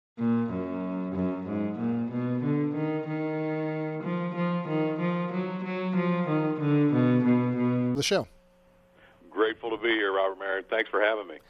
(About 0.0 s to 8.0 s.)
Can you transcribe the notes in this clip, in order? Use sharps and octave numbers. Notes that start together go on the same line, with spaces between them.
A#2
F#2
F#2
G#2
A#2
B2
D3
D#3
D#3
F3
F3
D#3
F3
F#3
F#3
F3
D#3
D3
B2
B2
B2